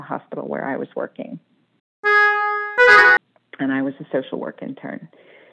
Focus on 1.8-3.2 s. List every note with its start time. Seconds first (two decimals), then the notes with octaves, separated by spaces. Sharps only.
2.05 G#4
2.79 B4
2.88 G#4
2.97 F#4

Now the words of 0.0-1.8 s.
hospital where I was working,